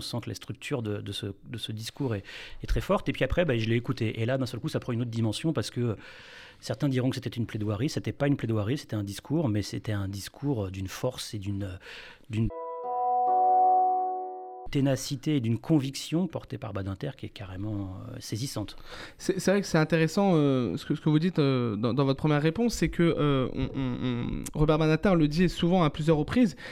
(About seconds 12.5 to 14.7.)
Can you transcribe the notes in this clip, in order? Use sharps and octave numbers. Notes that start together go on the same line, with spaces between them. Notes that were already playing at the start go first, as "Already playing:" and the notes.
Already playing: E4 B4 E5
B3
D4 F#4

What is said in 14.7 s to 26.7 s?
ténacité et d'une conviction portée par Badinter qui est carrément euh, saisissante. C'est vrai que c'est intéressant euh, ce, que, vous dites euh, dans, votre première réponse, c'est que euh, Robert Banater le dit souvent à plusieurs reprises,